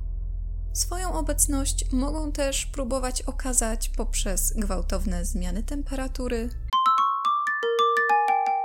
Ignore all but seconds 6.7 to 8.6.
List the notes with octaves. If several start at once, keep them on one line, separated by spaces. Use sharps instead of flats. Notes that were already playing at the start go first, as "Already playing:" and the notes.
C6
E6
C#6
D6
A6
A#4
D6
A6
G#5
G5
G5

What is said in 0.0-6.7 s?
Swoją obecność mogą też próbować okazać poprzez gwałtowne zmiany temperatury,